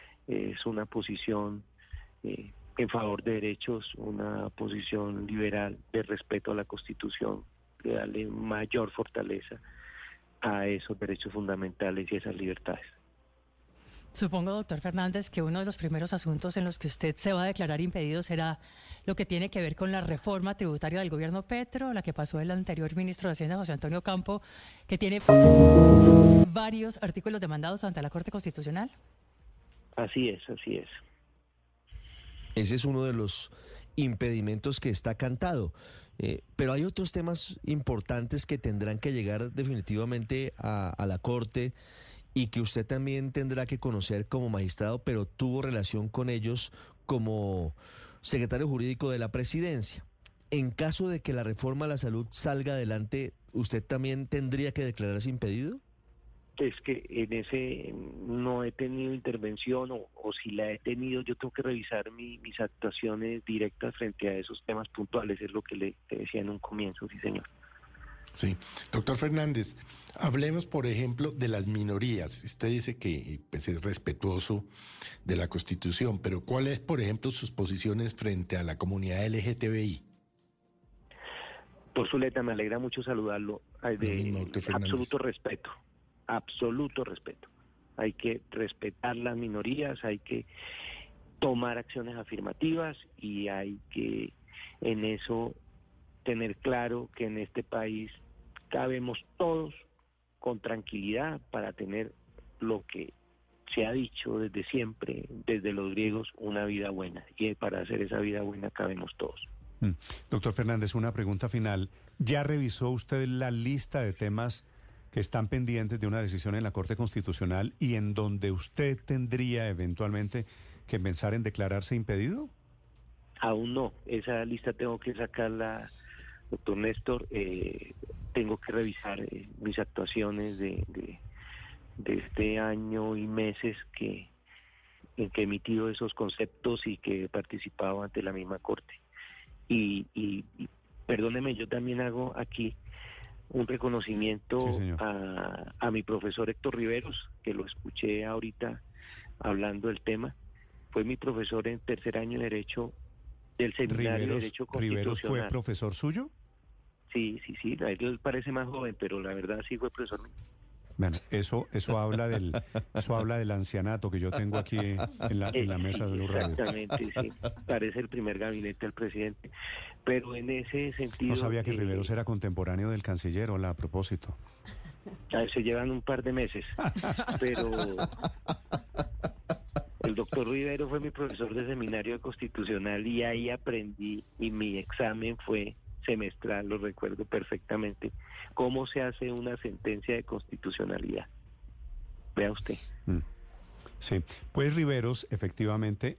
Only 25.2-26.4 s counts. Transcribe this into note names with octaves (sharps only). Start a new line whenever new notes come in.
C#3 D#5
D#2
D#2
E3
G#2
E3
E3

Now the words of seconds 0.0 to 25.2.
es una posición eh, en favor de derechos, una posición liberal de respeto a la Constitución, de darle mayor fortaleza a esos derechos fundamentales y esas libertades. Supongo, doctor Fernández, que uno de los primeros asuntos en los que usted se va a declarar impedido será lo que tiene que ver con la reforma tributaria del gobierno Petro, la que pasó el anterior ministro de Hacienda, José Antonio Campo, que tiene